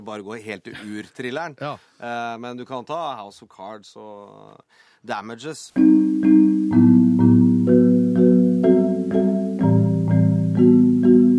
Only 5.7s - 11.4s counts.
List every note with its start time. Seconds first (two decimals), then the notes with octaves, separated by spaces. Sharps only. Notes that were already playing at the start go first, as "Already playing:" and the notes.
5.76 G3 C4 D#4
6.23 G3 C4 D#4
6.71 A2 F#3 B3 E4
7.20 A2 F#3 B3 E4
7.67 F#3 B3 F#4 B4
8.16 F#3 B3 F#4 B4
8.63 G3 C4 F#4 A4 E5
9.11 G3 C4 F#4 A4 E5
9.59 A2 E3 G3 C4
10.08 A2 E3 G3 C4
10.55 G3 B3 F#4
11.04 G3 B3 F#4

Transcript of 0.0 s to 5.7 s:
å bare gå helt til urthrilleren. Eh, men du kan ta House of Cards og Damages,